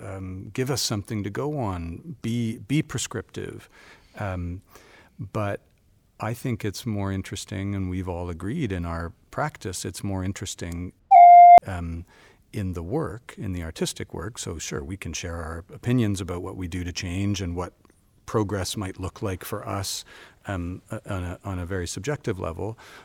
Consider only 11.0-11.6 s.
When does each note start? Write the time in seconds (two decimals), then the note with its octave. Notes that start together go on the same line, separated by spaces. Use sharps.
11.11 G5
11.15 F5